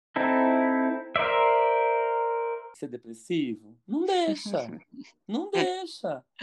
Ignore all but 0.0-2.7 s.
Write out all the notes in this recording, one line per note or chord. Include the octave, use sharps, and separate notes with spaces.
C4 D#4 E4 A4
A#4 C5 D5 E5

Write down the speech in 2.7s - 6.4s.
ser depressivo? Não deixa, não deixa,